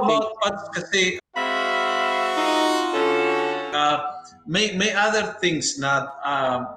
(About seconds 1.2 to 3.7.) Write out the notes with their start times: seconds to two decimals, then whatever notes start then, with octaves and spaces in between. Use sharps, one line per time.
1.36 G#3 C4 F#4 E5 F5 B5
2.37 D#4 F4
2.93 D3 C#4 F#4 A4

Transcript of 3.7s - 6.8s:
uh, may may other things na, uh,